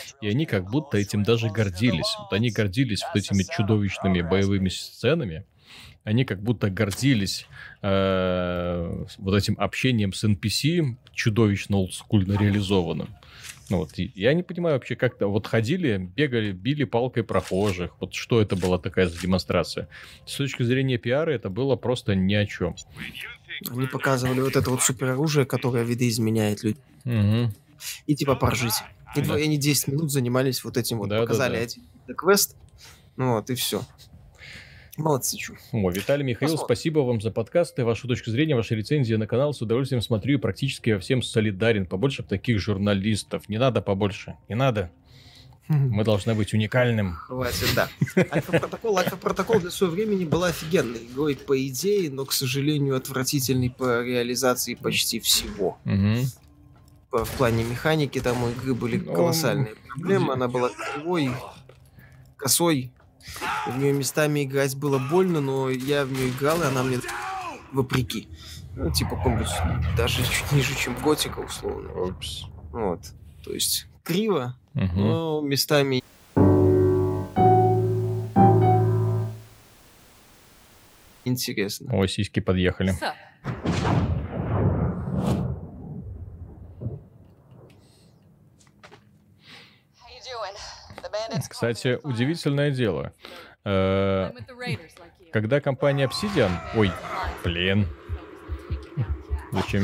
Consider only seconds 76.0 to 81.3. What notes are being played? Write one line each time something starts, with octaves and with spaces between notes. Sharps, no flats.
G1 F#2 F#3
A1 A2 F#3 F#5
A1 A2 F#3 G5
F#5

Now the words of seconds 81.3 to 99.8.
интересно. О, сиськи подъехали. Кстати, удивительное дело. Э, когда компания Obsidian... Ой, блин. Зачем